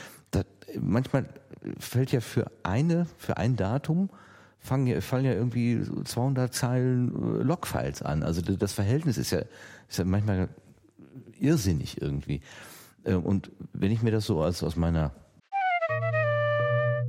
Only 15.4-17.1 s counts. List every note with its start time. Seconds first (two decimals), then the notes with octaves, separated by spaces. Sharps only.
15.53 G5
15.62 F#5
15.71 F5
15.80 E5
15.88 A#2 D#5
16.01 E5
16.12 D#5
16.24 D5
16.60 B2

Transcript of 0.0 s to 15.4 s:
Das, manchmal fällt ja für eine, für ein Datum fangen fallen ja irgendwie 200 Zeilen äh, Logfiles an. Also das Verhältnis ist ja, ist ja manchmal irrsinnig irgendwie. Und wenn ich mir das so als aus meiner